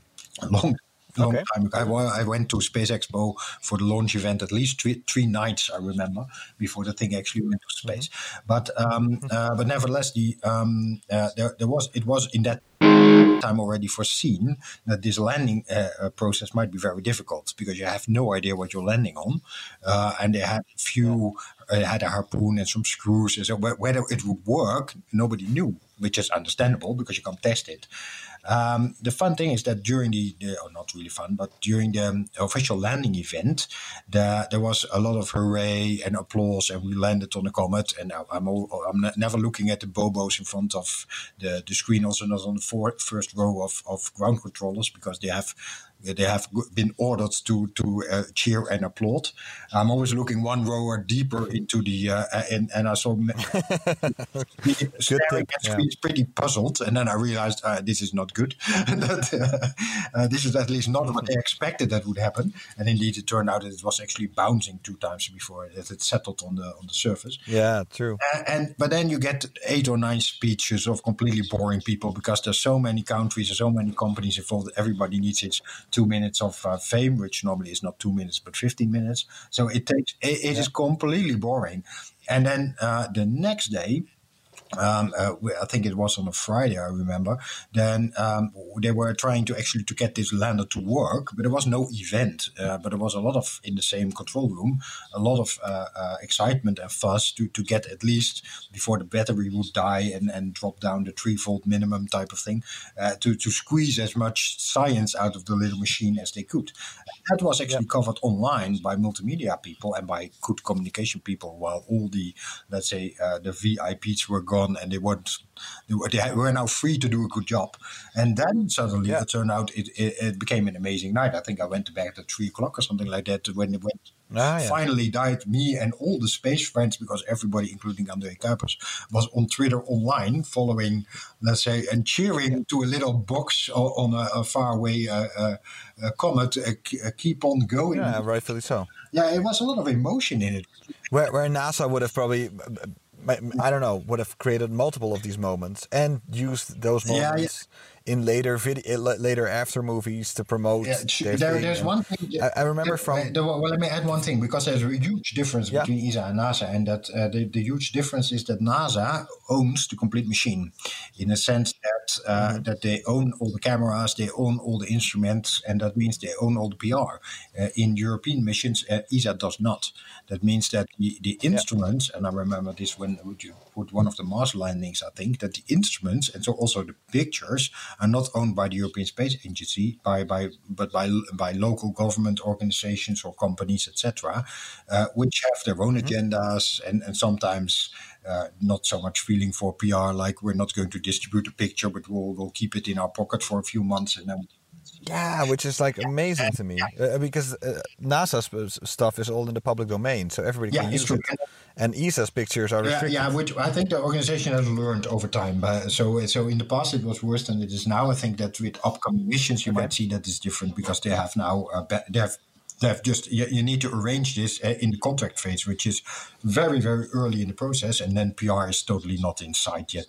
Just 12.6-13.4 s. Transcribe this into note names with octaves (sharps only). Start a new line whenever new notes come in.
D#3 G#3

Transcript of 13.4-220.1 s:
time already foreseen that this landing uh, uh, process might be very difficult because you have no idea what you're landing on, uh, and they had few. Uh, had a harpoon and some screws, and so whether it would work, nobody knew, which is understandable because you can't test it. Um, the fun thing is that during the, the or not really fun, but during the um, official landing event, the, there was a lot of hooray and applause, and we landed on the comet. And now I'm all, I'm ne- never looking at the bobos in front of the, the screen, also not on the first row of, of ground controllers because they have they have been ordered to to uh, cheer and applaud. I'm always looking one row deeper into the uh, and and I saw staring at yeah. pretty puzzled, and then I realized uh, this is not good. that uh, uh, this is at least not what they expected that would happen. And indeed, it turned out that it was actually bouncing two times before it it settled on the on the surface. Yeah, true. Uh, and but then you get eight or nine speeches of completely boring people because there's so many countries and so many companies involved. Everybody needs its two minutes of uh, fame, which normally is not two minutes but fifteen minutes. So it takes it, it is completely boring. And then uh, the next day, um, uh, I think it was on a Friday, I remember. Then um, they were trying to actually to get this lander to work, but there was no event. Uh, but there was a lot of in the same control room, a lot of uh, uh, excitement and fuss to, to get at least before the battery would die and, and drop down the three volt minimum type of thing, uh, to to squeeze as much science out of the little machine as they could. That was actually covered online by multimedia people and by good communication people, while all the let's say uh, the VIPs were gone and they weren't they were, they were now free to do a good job. And then suddenly Yeah. it turned out it, it, it became an amazing night. I think I went to bed at three o'clock or something like that when it went. Ah, yeah. Finally died me and all the space friends because everybody, including André Kuipers, was on Twitter online following, let's say, and cheering to a little box on a, a faraway uh, uh, uh, comet. Uh, k- uh, keep on going. Yeah, rightfully so. yeah, it was a lot of emotion in it. Where, where NASA would have probably, I don't know, would have created multiple of these moments and used those Yeah, yeah. In later video, later after movies to promote. Yeah, there, there's one thing. I, I remember Yeah, from. uh, the- well, let me add one thing because there's a huge difference Yeah. between ESA and NASA, and that uh, the, the huge difference is that NASA owns the complete machine, in the sense that uh, Mm-hmm. that they own all the cameras, they own all the instruments, and that means they own all the PR. Uh, in European missions, uh, ESA does not. That means that the, the instruments, and I remember this when you put one of the Mars landings, I think that the instruments and so also the pictures are not owned by the European Space Agency, by by but by by local government organizations or companies, etc., uh, which have their own agendas and and sometimes. Uh, not so much feeling for PR, like we're not going to distribute a picture, but we'll we'll keep it in our pocket for a few months and then Yeah, which is like amazing to me uh, because uh, NASA's stuff is all in the public domain, so everybody Yeah, can use true. it. And ESA's pictures are Yeah, restricted. yeah, which I think the organization has learned over time. Uh, so, so in the past it was worse than it is now. I think that with upcoming missions, you might see that it's different because they have now uh, they have they have just you, you need to arrange this uh, in the contract phase, which is very very early in the process, and then PR is totally not in sight yet.